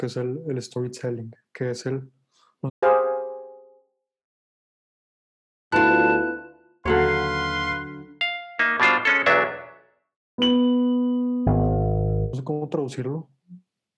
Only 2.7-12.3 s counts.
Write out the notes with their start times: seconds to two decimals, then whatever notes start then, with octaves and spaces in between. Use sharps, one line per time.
2.82 G4 G#4 C5 F5
5.72 D2 B3 E4 F4 A5 F#6
6.85 D#2 D3 F#3 B4 C#5 F5 C6
8.21 F5
8.59 A#3 D#4 E5
8.80 B2 G3 D4 F4 C5
9.05 G#3 C#4 A4
9.26 B1 E2 F#3 D4 E5
10.38 B3 F#7
11.46 G#1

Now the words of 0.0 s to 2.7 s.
que es el, el storytelling, que es el, no